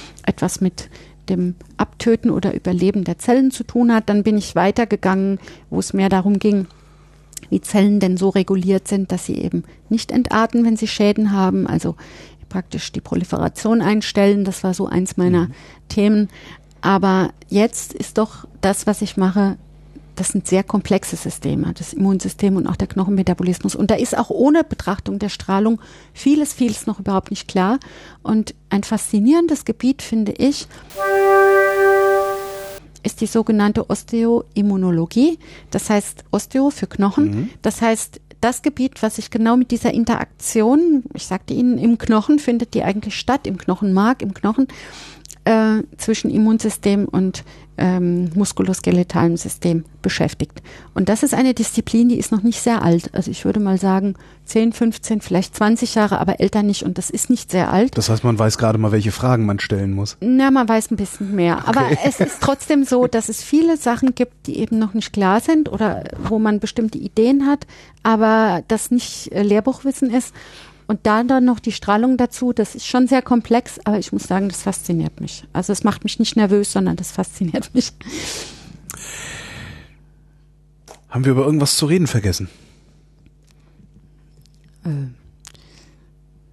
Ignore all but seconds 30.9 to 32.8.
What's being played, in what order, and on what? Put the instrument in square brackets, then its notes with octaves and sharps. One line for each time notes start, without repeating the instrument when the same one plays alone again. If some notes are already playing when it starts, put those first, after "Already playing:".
[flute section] G4 D5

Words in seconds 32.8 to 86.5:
ist die sogenannte Osteoimmunologie. Das heißt Osteo für Knochen. Mhm. Das heißt, das Gebiet, was sich genau mit dieser Interaktion, ich sagte Ihnen, im Knochen findet die eigentlich statt, im Knochenmark, im Knochen, äh, zwischen Immunsystem und ähm, muskuloskeletalen System beschäftigt. Und das ist eine Disziplin, die ist noch nicht sehr alt. Also ich würde mal sagen 10, 15, vielleicht 20 Jahre, aber älter nicht. Und das ist nicht sehr alt. Das heißt, man weiß gerade mal, welche Fragen man stellen muss. Na, man weiß ein bisschen mehr. Okay. Aber es ist trotzdem so, dass es viele Sachen gibt, die eben noch nicht klar sind oder wo man bestimmte Ideen hat, aber das nicht äh, Lehrbuchwissen ist. Und da dann noch die Strahlung dazu, das ist schon sehr komplex, aber ich muss sagen, das fasziniert mich. Also es macht mich nicht nervös, sondern das fasziniert mich. Haben wir über irgendwas zu reden vergessen? Äh.